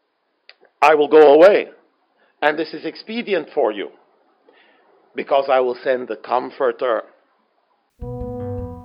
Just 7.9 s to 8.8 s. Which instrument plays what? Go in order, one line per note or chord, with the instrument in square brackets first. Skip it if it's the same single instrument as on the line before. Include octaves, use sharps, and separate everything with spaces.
[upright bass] B2 [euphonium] B3
[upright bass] A2
G2
F2